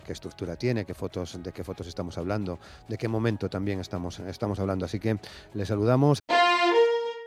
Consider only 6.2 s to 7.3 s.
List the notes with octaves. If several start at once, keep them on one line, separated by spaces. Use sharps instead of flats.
F4
A#4